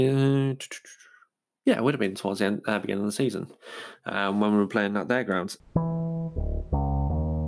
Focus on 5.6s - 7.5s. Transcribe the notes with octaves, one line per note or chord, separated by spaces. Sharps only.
E3
D1
C#2
D#2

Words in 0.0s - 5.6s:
Uh, yeah, it would have been towards the end, uh, beginning of the season um, when we were playing at their grounds.